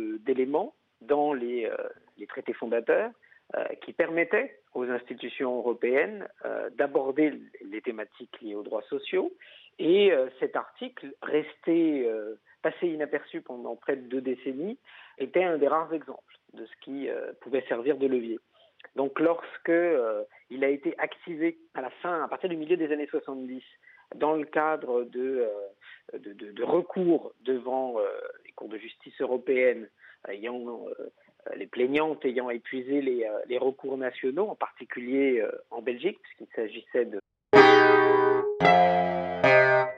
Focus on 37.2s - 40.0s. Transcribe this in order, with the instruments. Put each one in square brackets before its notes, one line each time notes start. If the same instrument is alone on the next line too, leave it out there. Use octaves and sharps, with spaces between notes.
[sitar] B2 D#4 G4 [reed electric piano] G#4
[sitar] F2 E5
[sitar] C3 [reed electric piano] D#5